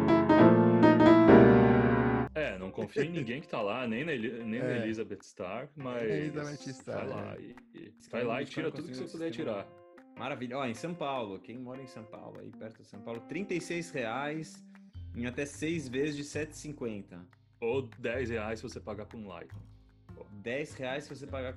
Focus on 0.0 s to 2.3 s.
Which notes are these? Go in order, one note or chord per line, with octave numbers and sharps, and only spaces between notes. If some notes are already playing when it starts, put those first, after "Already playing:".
Already playing: F#2 C#3 E3 A3
E4
D#4
A#2 F3 A3 E4
D#4
D#4
E4
C#2 B2 G3 A#3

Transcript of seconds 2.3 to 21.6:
É, não confio em ninguém que tá lá, nem na, nem na É. Elizabeth Stark, mas Elizabeth Stark, vai lá é. e, e- vai lá e tira tudo que você puder tirar. Maravilha. Ó, em São Paulo, quem mora em São Paulo, aí perto de São Paulo, 36 reais em até seis vezes de 7,50. Ou 10 reais se você pagar com Lightning. 10 reais se você pagar